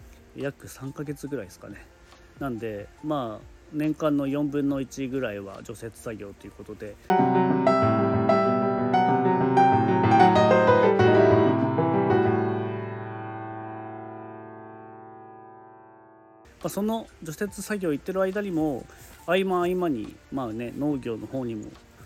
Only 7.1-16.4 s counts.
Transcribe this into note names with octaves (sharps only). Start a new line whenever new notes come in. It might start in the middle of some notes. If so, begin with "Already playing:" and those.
Already playing: F#3 G3 F#5
C3
F#3
C3
G3 E5
A2
G3
A2
G3 E5
B2
G3
B2
F#3 F#5
C3
F#3
C3
F#3 G5
A2
F#3
A2
G5
F#3 F#5
A2 D#5
F#3 C5
A2 B4
G3 A4
A2 F#4
D#4
G3 E4
A2 E4
C3
C3
E3
G3
A2 F#4
A2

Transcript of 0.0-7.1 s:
約3ヶ月ぐらいですかね。なんでまあ年間の4分の1ぐらいは除雪作業ということで、